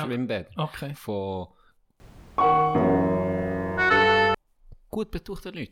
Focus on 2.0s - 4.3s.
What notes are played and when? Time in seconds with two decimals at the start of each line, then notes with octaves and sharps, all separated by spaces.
2.38 D#3 F#5 C#6
2.75 A1 F#2
3.78 F#4
3.91 G2 A4